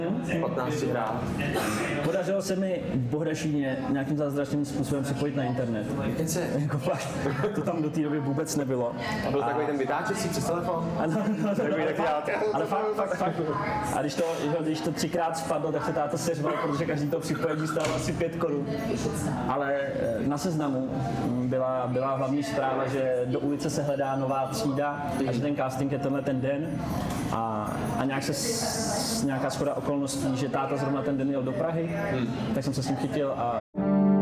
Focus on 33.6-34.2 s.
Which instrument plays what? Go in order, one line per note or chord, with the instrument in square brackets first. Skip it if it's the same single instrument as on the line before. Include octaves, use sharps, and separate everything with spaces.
[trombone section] D2 D3 A3 D4 [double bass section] G3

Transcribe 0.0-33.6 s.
V 15 hrát. Podařilo se mi v Bohdašíně nějakým zázračným způsobem připojit na internet. Kece. Jako fakt, to tam do té doby vůbec nebylo. A byl takový ten vytáčecí přes telefon? Ano, no, Takový fakt, ale fakt, fakt, fakt. A když to, když to třikrát spadlo, tak se táta seřval, protože každý to připojil pojetí stálo asi 5 korun. Ale eh, na seznamu byla, byla hlavní zpráva, že do ulice se hledá nová třída a že ten casting je tenhle ten den. A, a nějak se s, nějaká schoda okolností, že táta zrovna ten den jel do Prahy, hmm. tak jsem se s ním chytil a